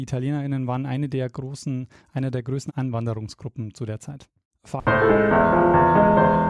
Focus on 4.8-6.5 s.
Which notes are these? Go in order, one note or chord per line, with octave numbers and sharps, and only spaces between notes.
A2 C5
A4
G#3
E2
F3
E2
G#3
E2 C5